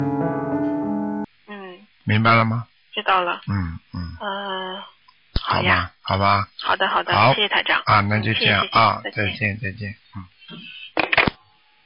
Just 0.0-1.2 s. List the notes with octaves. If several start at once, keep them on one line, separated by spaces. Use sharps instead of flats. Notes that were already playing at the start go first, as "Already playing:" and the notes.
Already playing: C#3 A3 D4
E3
D4
G#3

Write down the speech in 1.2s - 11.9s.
嗯，明白了吗？知道了。嗯嗯，嗯、好好呀吧，好吧，好的好的，好谢谢台长。啊，那就这样谢谢啊，再见再见，嗯。